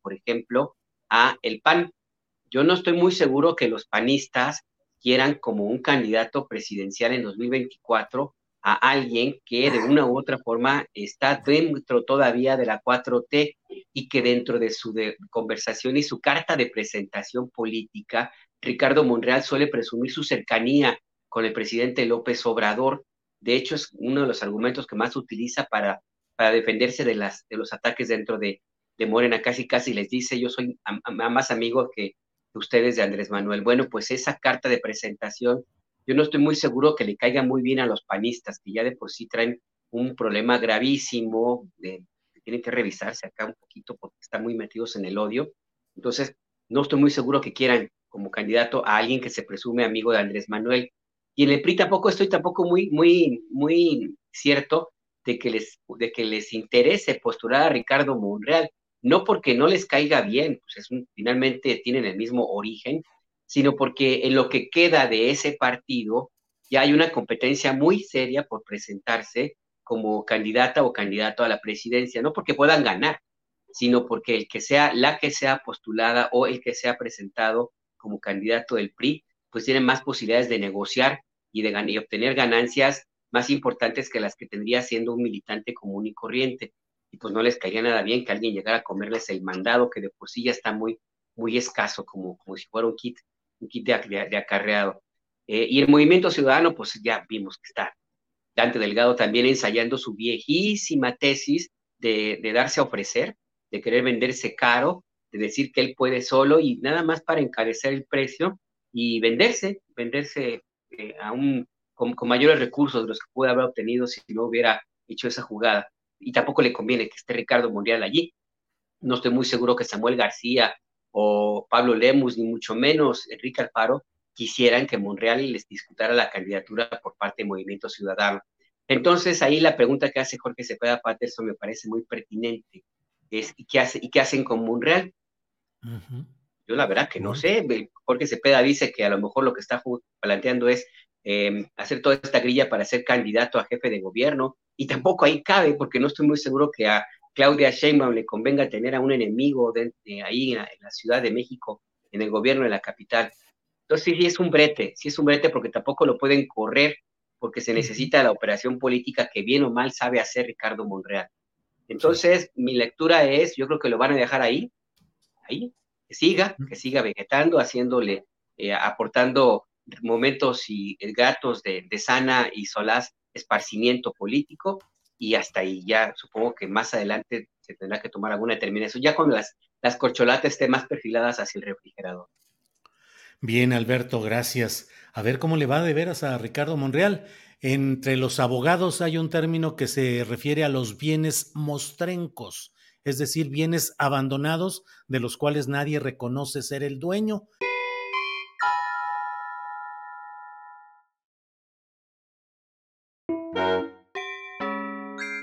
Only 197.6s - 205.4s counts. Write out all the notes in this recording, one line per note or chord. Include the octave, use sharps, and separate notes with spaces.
G4 B4 C7 D#7
C6 C#6 D7
G#5 B5 E6 F6 A6 A#6
E4
F#2 A#4
G4 F#5 D7
G#3 C#4 G#4
F6 G6 G#6 C7 D7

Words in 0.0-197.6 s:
por ejemplo, a el PAN. Yo no estoy muy seguro que los panistas quieran como un candidato presidencial en 2024 a alguien que de una u otra forma está dentro todavía de la 4T y que dentro de su conversación y su carta de presentación política, Ricardo Monreal suele presumir su cercanía con el presidente López Obrador. De hecho, es uno de los argumentos que más utiliza para, para defenderse de, las, de los ataques dentro de, de Morena. Casi, casi les dice, yo soy más amigo que ustedes de Andrés Manuel. Bueno, pues esa carta de presentación yo no estoy muy seguro que le caiga muy bien a los panistas, que ya de por sí traen un problema gravísimo, tienen que revisarse acá un poquito porque están muy metidos en el odio. Entonces, no estoy muy seguro que quieran como candidato a alguien que se presume amigo de Andrés Manuel. Y en el PRI tampoco estoy tampoco muy, muy, muy cierto de que les, de que les interese postular a Ricardo Monreal, no porque no les caiga bien, pues es finalmente tienen el mismo origen, sino porque en lo que queda de ese partido ya hay una competencia muy seria por presentarse como candidata o candidato a la presidencia, no porque puedan ganar, sino porque el que sea la que sea postulada o el que sea presentado como candidato del PRI, pues tiene más posibilidades de negociar y de y obtener ganancias más importantes que las que tendría siendo un militante común y corriente. Y pues no les caería nada bien que alguien llegara a comerles el mandado, que de por sí ya está muy, muy escaso, como, como si fuera un kit un kit de, acarreado. Eh, y el movimiento ciudadano, pues ya vimos que está Dante Delgado también ensayando su viejísima tesis de, darse a ofrecer, de querer venderse caro, de decir que él puede solo y nada más para encarecer el precio y venderse, venderse eh, a un con, mayores recursos de los que puede haber obtenido si no hubiera hecho esa jugada. Y tampoco le conviene que esté Ricardo Monreal allí. No estoy muy seguro que Samuel García o Pablo Lemus, ni mucho menos Enrique Alfaro, quisieran que Monreal les disputara la candidatura por parte de Movimiento Ciudadano. Entonces, ahí la pregunta que hace Jorge Cepeda Patterson me parece muy pertinente. Es, ¿y, qué hace, ¿Y qué hacen con Monreal? Yo la verdad que no sé. Jorge Cepeda dice que a lo mejor lo que está planteando es em, hacer toda esta grilla para ser candidato a jefe de gobierno. Y tampoco ahí cabe, porque no estoy muy seguro que a Claudia Sheinbaum le convenga tener a un enemigo de, ahí en la, Ciudad de México, en el gobierno de la capital. Entonces sí, es un brete, sí es un brete porque tampoco lo pueden correr porque se necesita la operación política que bien o mal sabe hacer Ricardo Monreal. Entonces, mi lectura es, yo creo que lo van a dejar ahí, ahí, que siga, que siga vegetando, haciéndole, eh, aportando momentos y gatos de, de, sana y solaz esparcimiento político, y hasta ahí ya supongo que más adelante se tendrá que tomar alguna determinación, ya cuando las, las corcholatas estén más perfiladas hacia el refrigerador. Bien, Alberto, gracias. A ver cómo le va de veras a Ricardo Monreal. Entre los abogados hay un término que se refiere a los bienes mostrencos, es decir, bienes abandonados de los cuales nadie reconoce ser el dueño.